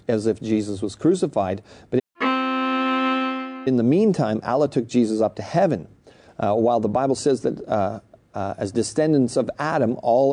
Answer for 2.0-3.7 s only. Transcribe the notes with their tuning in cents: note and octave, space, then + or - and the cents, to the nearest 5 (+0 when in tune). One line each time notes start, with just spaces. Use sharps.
C4 +0 F4 +5